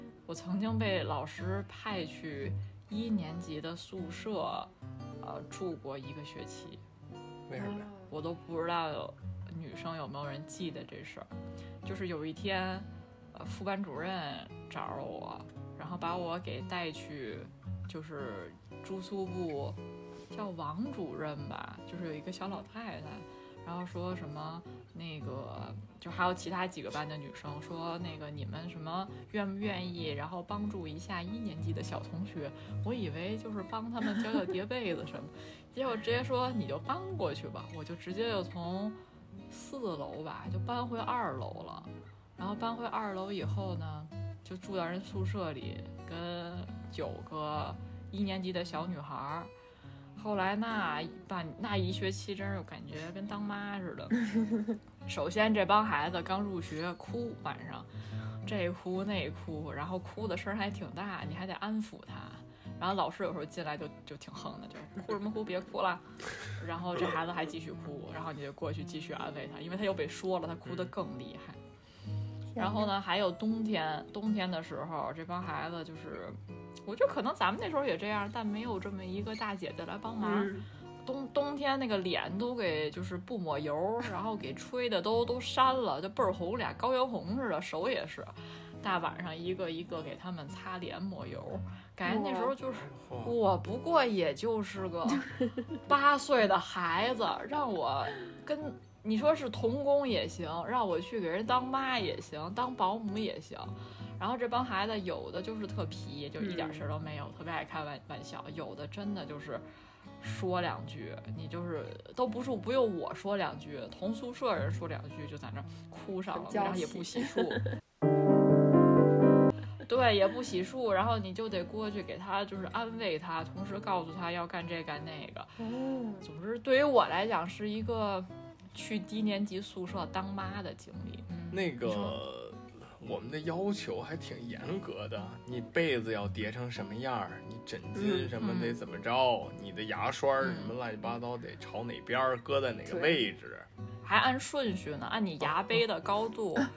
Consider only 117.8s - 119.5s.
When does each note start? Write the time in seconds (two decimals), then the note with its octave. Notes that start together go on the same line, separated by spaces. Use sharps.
118.02 D3 D#4 G4
118.26 G3 C4 D#4
118.49 D3 D#4
118.73 G3 C4 D#4 F4
118.96 D3 G4 B4
119.20 G3 C4 D#4